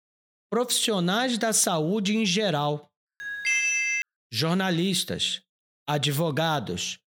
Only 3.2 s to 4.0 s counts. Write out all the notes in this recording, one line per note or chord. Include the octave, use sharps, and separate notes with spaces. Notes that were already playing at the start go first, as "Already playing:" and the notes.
Already playing: G#6
C7 E7 G7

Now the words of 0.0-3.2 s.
profissionais da saúde em geral,